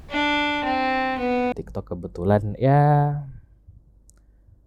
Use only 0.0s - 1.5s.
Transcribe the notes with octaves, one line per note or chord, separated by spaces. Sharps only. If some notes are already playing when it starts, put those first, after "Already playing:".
D4
C4
B3